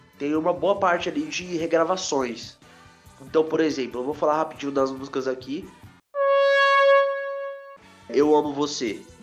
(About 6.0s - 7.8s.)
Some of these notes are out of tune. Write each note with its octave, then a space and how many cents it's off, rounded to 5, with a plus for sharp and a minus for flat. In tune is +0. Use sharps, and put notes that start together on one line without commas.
C#5 +0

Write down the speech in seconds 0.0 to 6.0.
tem uma boa parte ali de regravações. Então, por exemplo, eu vou falar rapidinho das músicas aqui.